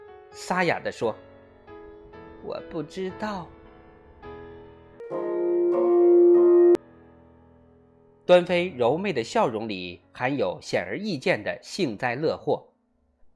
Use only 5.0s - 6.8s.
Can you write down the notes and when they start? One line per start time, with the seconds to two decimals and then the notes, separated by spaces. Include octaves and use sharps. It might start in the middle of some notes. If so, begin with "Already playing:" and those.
Already playing: A#4
5.10 F3 G#3 D#4
5.72 F3 A#3 F4 C#5
6.34 F3 A#3 F4 D#5